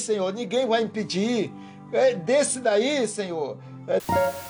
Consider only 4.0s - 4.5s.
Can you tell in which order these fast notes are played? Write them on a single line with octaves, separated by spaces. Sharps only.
A#5 F5 C#5